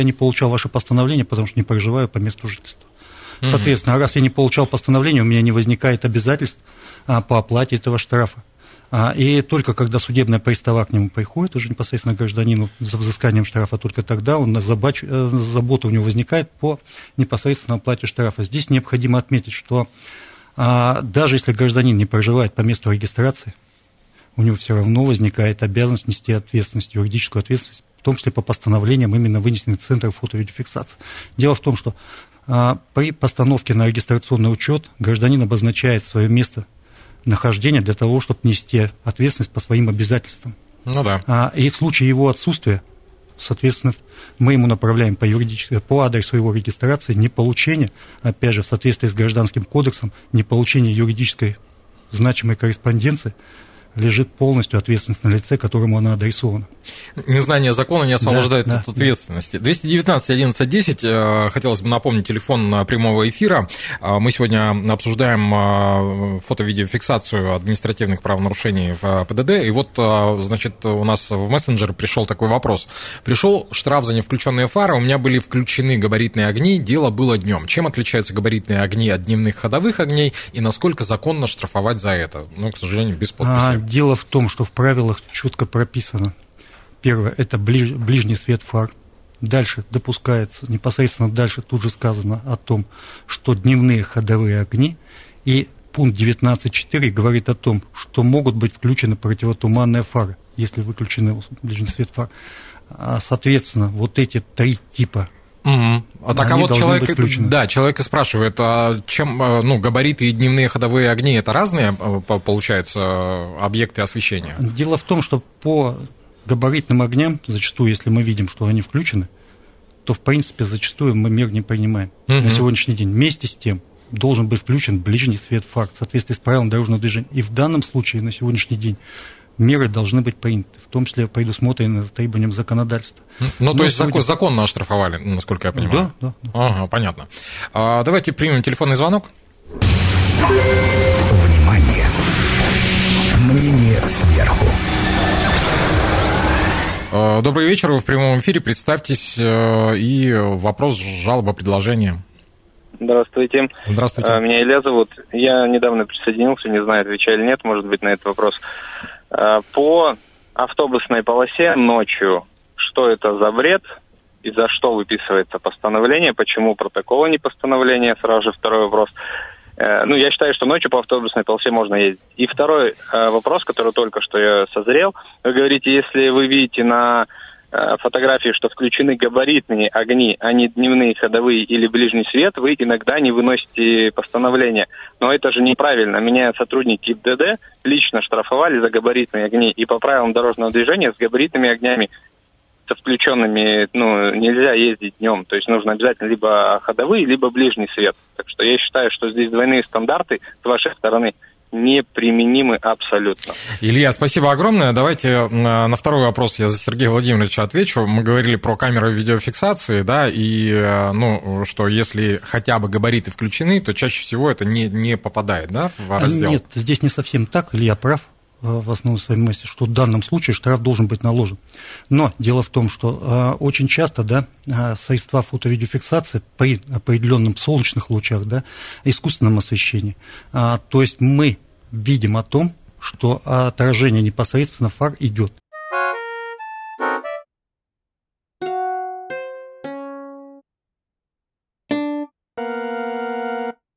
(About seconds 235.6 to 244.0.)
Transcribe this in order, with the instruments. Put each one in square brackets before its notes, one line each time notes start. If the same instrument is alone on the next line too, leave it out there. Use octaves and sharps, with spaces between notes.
[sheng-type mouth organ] D#5
F#4 C#5 F5 G#5 C6
A#4
A5
C4 C#4 D#4 F#4 A4 A#4
D5 E5
[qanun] F#4 F5
C5
C#4
[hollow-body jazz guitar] D4
[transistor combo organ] A#3 B3 A#4 F5 F#5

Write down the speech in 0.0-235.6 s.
не получал ваше постановление, потому что не проживаю по месту жительства. Соответственно, раз я не получал постановление, у меня не возникает обязательств а, по оплате этого штрафа. А, и только когда судебная пристава к нему приходит, уже непосредственно гражданину за взысканием штрафа, только тогда он, забач, э, забота у него возникает по непосредственно оплате штрафа. Здесь необходимо отметить, что а, даже если гражданин не проживает по месту регистрации, у него все равно возникает обязанность нести ответственность, юридическую ответственность, в том числе по постановлениям, именно вынесенных центров фото-видеофиксации. Дело в том, что а, при постановке на регистрационный учет гражданин обозначает свое место нахождения для того, чтобы нести ответственность по своим обязательствам. Ну да. А, и в случае его отсутствия, соответственно, мы ему направляем по, юридической, по адресу его регистрации не получение, опять же, в соответствии с Гражданским кодексом, не получение юридической значимой корреспонденции– лежит полностью ответственность на лице, которому она адресована. Незнание закона не освобождает да, от да, ответственности. 219 11 10, хотелось бы напомнить телефон прямого эфира. Э, мы сегодня обсуждаем э, фото-видеофиксацию административных правонарушений в ПДД. И вот, э, значит, у нас в мессенджер пришел такой вопрос. Пришел штраф за невключенные фары, у меня были включены габаритные огни, дело было днем. Чем отличаются габаритные огни от дневных ходовых огней и насколько законно штрафовать за это? Ну, к сожалению, без подписи. А, Дело в том, что в правилах четко прописано. Первое– это ближ, ближний свет фар. Дальше допускается, непосредственно дальше тут же сказано о том, что дневные ходовые огни и пункт 19.4 говорит о том, что могут быть включены противотуманные фары, если выключены ближний свет фар. А, соответственно, вот эти три типа Угу. А так а вот человек, да, человек и спрашивает, а чем, э, ну, габариты и дневные ходовые огни это разные, э, получается, объекты освещения? Дело в том, что по габаритным огням, зачастую, если мы видим, что они включены, то, в принципе, зачастую мы мер не принимаем угу. на сегодняшний день. Вместе с тем должен быть включен ближний свет фар в соответствии с правилами дорожного движения. И в данном случае на сегодняшний день меры должны быть приняты, в том числе предусмотрены требованиям законодательства. Ну, Но то есть сегодня... законно оштрафовали, насколько я понимаю? Да, да. да. Ага, понятно. А, давайте примем телефонный звонок. Внимание! Мнение сверху. А, добрый вечер, вы в прямом эфире, представьтесь э, и вопрос, жалоба, предложение. Здравствуйте. Здравствуйте. А, меня Илья зовут. Я недавно присоединился, не знаю, отвечаю или нет, может быть, на этот вопрос. Э, по автобусной полосе ночью, что это за вред и за что выписывается постановление, почему протокола не постановления, сразу же второй вопрос. Э, ну, я считаю, что ночью по автобусной полосе можно ездить. И второй э, вопрос, который только что я созрел. Вы говорите, если вы видите на фотографии, что включены габаритные огни, а не дневные ходовые или ближний свет, вы иногда не выносите постановление. Но это же неправильно. Меня сотрудники ДД лично штрафовали за габаритные огни. И по правилам дорожного движения с габаритными огнями со включенными, ну, нельзя ездить днем. То есть нужно обязательно либо ходовые, либо ближний свет. Так что я считаю, что здесь двойные стандарты с вашей стороны– неприменимы абсолютно. Илья, спасибо огромное. Давайте на второй вопрос я за Сергея Владимировича отвечу. Мы говорили про камеры видеофиксации, да, и, э, ну, что если хотя бы габариты включены, то чаще всего это не, не попадает, да, в раздел? Нет, здесь не совсем так, Илья прав в основном своей массе, что в данном случае штраф должен быть наложен. Но дело в том, что э, очень часто да, средства фото-видеофиксации при определенных солнечных лучах, да, искусственном освещении, э, то есть мы видим о том, что отражение непосредственно фар идет.